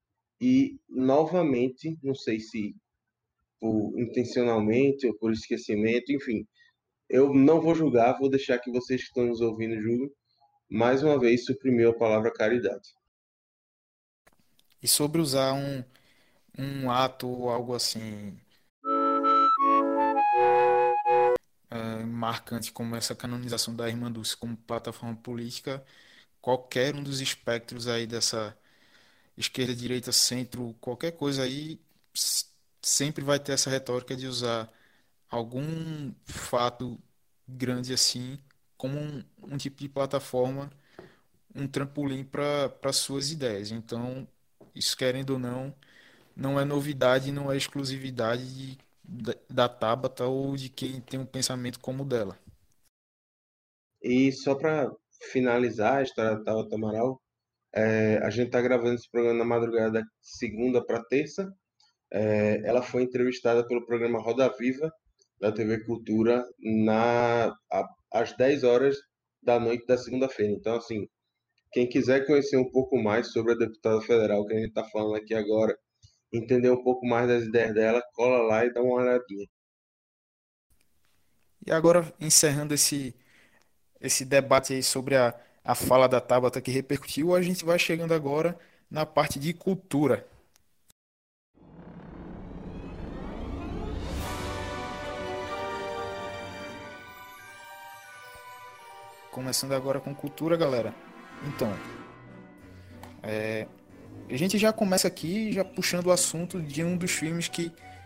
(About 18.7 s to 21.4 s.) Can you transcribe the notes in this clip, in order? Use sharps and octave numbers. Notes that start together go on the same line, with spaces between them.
C#4 E4 A4 C#5 E6
E6
C#4 E4 A4 C#5 C#6
A5
G#5
F#4 B4
F#4 B4 G#5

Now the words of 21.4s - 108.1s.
uh, marcante como essa canonização da Irmã Dulce como plataforma política, qualquer um dos espectros aí dessa esquerda, direita, centro, qualquer coisa aí sempre vai ter essa retórica de usar algum fato grande assim como um, um tipo de plataforma, um trampolim para suas ideias. Então, isso querendo ou não, não é novidade, não é exclusividade de, da, da Tabata ou de quem tem um pensamento como o dela. E só para finalizar a história da Tabata Amaral, é, a gente está gravando esse programa na madrugada segunda para terça. É, ela foi entrevistada pelo programa Roda Viva da TV Cultura na, a, às 10 horas da noite da segunda-feira. Então, assim, quem quiser conhecer um pouco mais sobre a deputada federal que a gente está falando aqui agora, entender um pouco mais das ideias dela, cola lá e dá uma olhadinha. E agora, encerrando esse, esse debate aí sobre a, a fala da Tabata que repercutiu, a gente vai chegando agora na parte de cultura. Começando agora com cultura, galera. Então, é, a gente já começa aqui já puxando o assunto de um dos filmes que